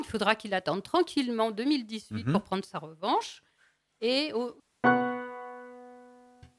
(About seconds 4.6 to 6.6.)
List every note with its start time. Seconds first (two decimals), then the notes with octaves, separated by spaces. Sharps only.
4.84 B3 F#5 C#6 F#6